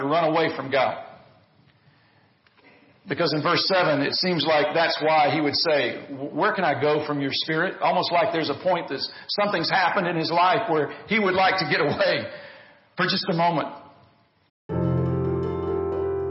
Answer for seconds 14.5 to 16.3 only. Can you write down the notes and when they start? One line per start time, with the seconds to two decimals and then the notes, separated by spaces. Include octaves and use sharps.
14.69 F2 C3 E3 A4 C5
14.88 F4
14.97 A4
15.05 G4
15.24 F4 A4
15.35 G4
15.43 F4 A4
15.62 G4
15.67 F4 A4
15.92 G4 B4